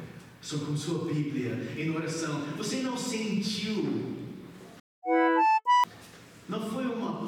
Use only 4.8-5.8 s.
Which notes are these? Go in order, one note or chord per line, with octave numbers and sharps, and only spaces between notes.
E4 B4 F#5
A5
B5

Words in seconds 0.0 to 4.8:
só com sua Bíblia, em oração. Você não sentiu,